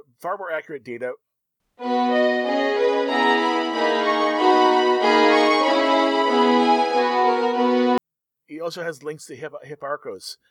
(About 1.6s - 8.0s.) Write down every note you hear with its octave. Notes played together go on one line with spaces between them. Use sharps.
B3 F#4 B4
D#5
C#4 G#4 D#5
B4
B3 E4 G#4 A#5
B5
A#3 D#4 G#4 B5
C#6
B3 D#4 F#4 B5
A#3 D#4 G#4 B5
C#6
C#4 E4 G#4 B5
B3 E4 G#4
G#5
B3 F#4 B4
A#4
B3 F#4 B4